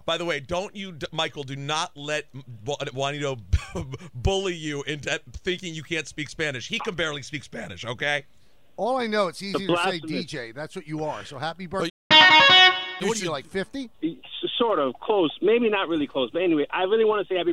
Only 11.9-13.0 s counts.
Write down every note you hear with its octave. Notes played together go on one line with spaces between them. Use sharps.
D#4
F#4
D#4
C#5
F#4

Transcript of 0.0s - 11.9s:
By the way, don't you, Michael? Do not let Juanito bully you into thinking you can't speak Spanish. He can barely speak Spanish. Okay. All I know, it's easy to say DJ. That's what you are. So happy birthday.